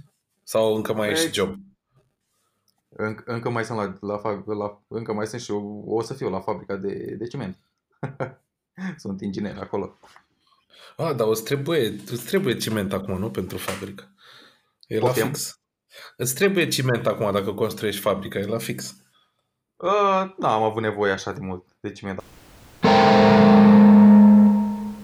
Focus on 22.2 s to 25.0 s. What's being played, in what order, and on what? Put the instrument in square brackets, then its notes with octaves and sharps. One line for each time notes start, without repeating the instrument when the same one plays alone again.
[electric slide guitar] G#3 A4 A#4 C5 E5 G5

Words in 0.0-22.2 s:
Sau încă mai ești Deci- job. Înc- încă mai sunt la, la, fab- la, încă mai sunt și eu, o să fiu la fabrica de, de ciment. sunt inginer acolo. Ah, dar îți trebuie, îți trebuie ciment acum, nu? Pentru fabrică. E la Poftim? fix. Îți trebuie ciment acum dacă construiești fabrica, e la fix. Uh, n-am avut nevoie așa de mult de ciment.